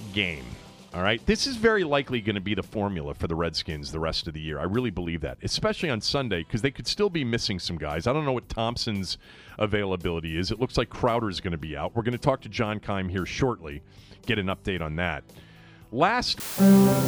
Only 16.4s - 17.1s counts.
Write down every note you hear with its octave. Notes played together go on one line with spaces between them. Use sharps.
E2 C3 G3